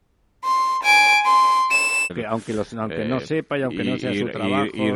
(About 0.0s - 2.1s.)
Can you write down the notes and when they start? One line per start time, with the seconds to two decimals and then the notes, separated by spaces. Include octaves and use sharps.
0.45 C6
0.83 G#5 D7
1.26 C6
1.71 E7